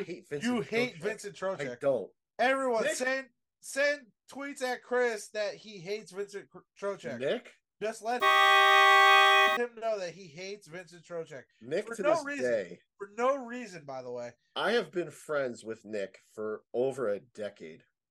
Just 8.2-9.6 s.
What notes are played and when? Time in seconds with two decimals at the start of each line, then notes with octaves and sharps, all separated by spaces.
8.22 G4 D#5 C#6 D#6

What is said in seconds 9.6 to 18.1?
him know that he hates Vincent Trocheck. Nick, for no reason. Day, for no reason, by the way. I have been friends with Nick for over a decade.